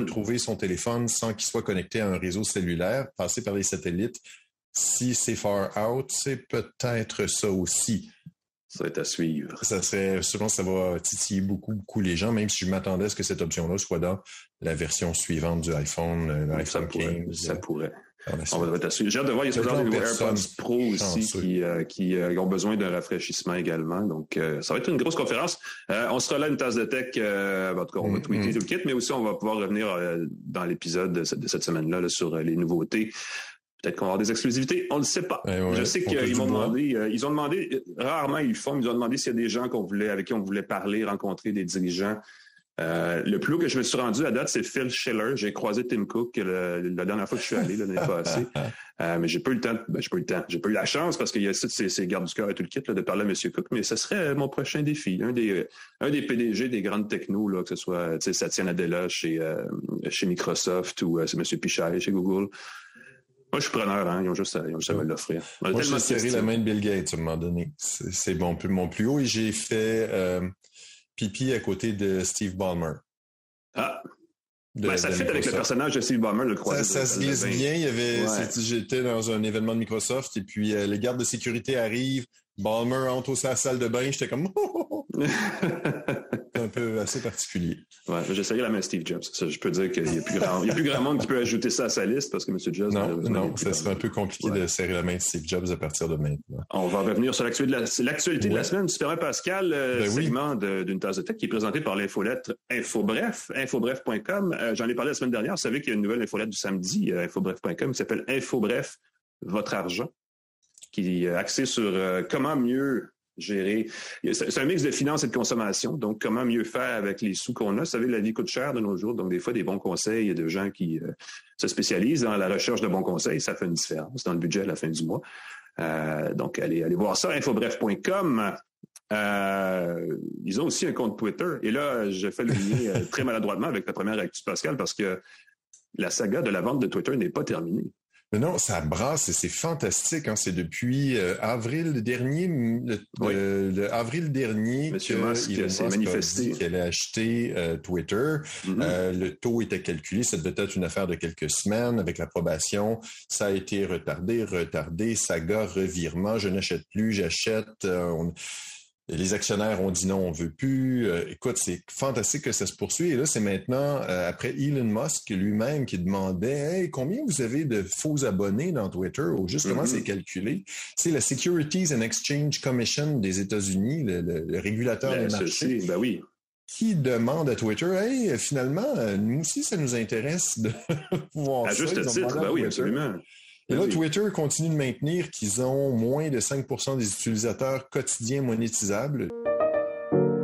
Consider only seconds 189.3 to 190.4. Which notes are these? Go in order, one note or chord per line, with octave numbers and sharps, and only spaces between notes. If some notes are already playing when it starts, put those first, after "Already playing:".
Already playing: A#3
D5
D#5
D5
D3 F#3 A#3